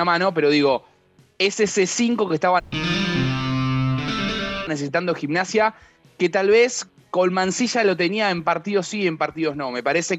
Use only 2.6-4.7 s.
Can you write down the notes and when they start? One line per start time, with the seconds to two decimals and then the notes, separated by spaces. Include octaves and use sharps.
2.74 D#3
2.83 F3
2.93 G3
3.04 F3
3.15 C3
3.98 D3
4.08 A3
4.18 G3
4.28 A3
4.39 G3